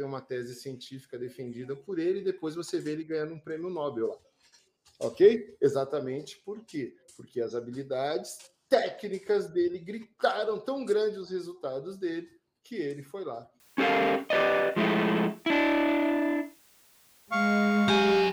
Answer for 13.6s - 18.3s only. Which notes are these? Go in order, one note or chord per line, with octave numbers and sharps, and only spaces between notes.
C#4 G4 A4 A#4 F5
G4 B4 D5 D#5
F3 G#3 A3 E4
D4 E4
G#3 F5 C#6
F#3 G4 G#5